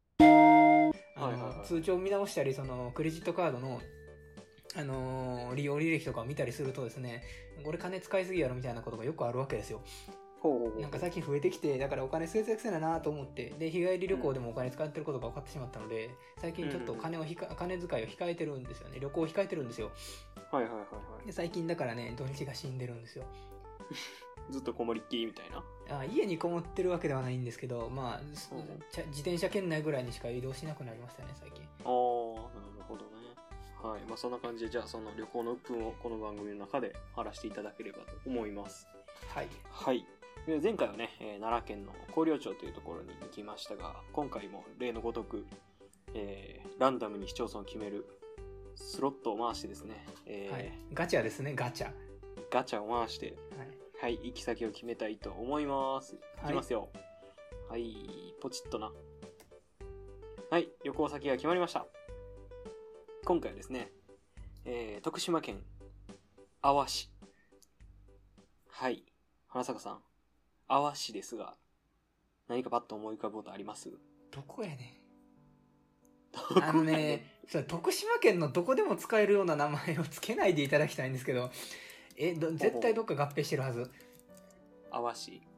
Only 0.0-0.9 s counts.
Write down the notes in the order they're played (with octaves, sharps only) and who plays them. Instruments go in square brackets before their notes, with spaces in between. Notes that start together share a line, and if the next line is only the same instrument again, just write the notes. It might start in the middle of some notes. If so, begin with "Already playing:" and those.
[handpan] D#4 [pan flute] F5